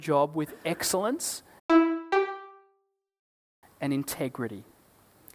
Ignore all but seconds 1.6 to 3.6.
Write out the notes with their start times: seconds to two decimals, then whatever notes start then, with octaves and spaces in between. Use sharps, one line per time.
1.70 E4
2.12 G4